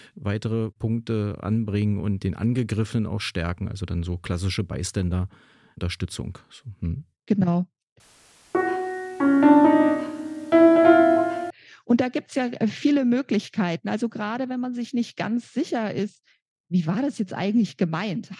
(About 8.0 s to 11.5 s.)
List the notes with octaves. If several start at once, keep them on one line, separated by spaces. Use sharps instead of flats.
F#4
C#4
D4
D#4
E4
E4
F4
F4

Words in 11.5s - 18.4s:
Und da gibt es ja äh, viele Möglichkeiten. Also gerade wenn man sich nicht ganz sicher ist, wie war das jetzt eigentlich gemeint?